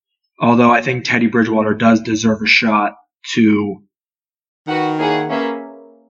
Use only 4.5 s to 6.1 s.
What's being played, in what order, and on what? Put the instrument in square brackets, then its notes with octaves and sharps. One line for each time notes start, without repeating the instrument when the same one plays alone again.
[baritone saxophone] D#3 [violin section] F#4 B4 F#5
[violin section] A#3 E4 G#4 C#5 F#5
A#3 C#4 G#4 B4 E5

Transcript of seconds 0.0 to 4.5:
Although I think Teddy Bridgewater does deserve a shot to